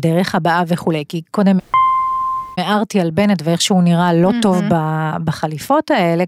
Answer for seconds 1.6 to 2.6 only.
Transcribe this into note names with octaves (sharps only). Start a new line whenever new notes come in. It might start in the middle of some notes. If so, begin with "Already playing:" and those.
C6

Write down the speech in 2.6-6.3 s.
הערתי על בנט ואיך שהוא נראה לא טוב מהמם. ב- בחליפות האלה